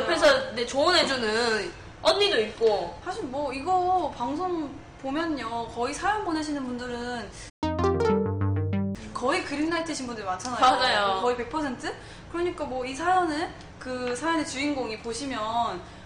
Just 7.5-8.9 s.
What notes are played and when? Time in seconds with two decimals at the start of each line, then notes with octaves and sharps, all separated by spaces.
7.63 F2 D#4
7.79 F2 F4 G4
7.94 D#3
8.00 A#4
8.05 G3 A4
8.26 G2
8.41 G2
8.56 D#3
8.73 G3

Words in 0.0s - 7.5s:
옆에서 네, 조언해주는 언니도 있고 사실 뭐 이거 방송 보면요 거의 사연 보내시는 분들은